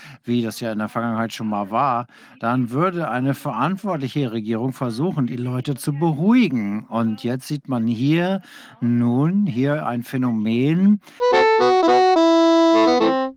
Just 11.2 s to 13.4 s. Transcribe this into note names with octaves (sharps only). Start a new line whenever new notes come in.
B4
C4 F#4 A4
B3 F#4
E4
B3 F#4
E4
A3
B3
E3 A3 C4